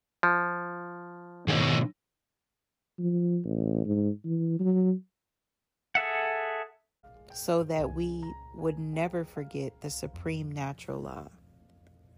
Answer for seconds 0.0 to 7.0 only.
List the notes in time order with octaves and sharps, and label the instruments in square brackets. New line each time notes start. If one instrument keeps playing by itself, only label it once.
[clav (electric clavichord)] F3
[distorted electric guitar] G#2 B2 [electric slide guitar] D#3 C#5 D#5
[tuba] F3
A1
G#2
E3
F#3
[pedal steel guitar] G#4 A4 E5 F#5